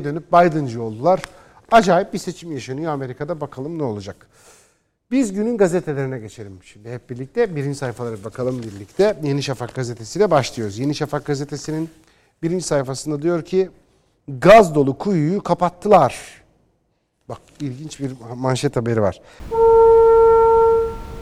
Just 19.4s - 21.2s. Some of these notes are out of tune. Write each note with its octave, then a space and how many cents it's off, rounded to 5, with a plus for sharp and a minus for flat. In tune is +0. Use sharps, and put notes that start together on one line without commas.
A#4 -45